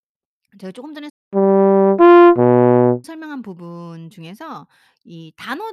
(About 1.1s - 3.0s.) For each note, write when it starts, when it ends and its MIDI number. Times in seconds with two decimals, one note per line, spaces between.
1.34 1.92 55
2.00 2.29 65
2.38 2.92 47